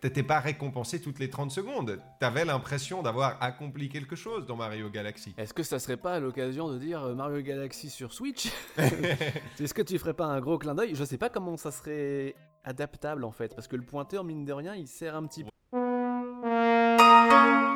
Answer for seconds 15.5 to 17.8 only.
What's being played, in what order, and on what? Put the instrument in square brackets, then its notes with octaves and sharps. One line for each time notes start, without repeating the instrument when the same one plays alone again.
[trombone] B3
A#3
[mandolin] A#5 D#6
C#4